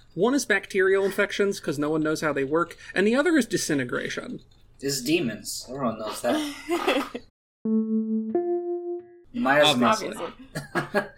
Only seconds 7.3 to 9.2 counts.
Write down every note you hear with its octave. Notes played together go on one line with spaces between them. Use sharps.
A3
F4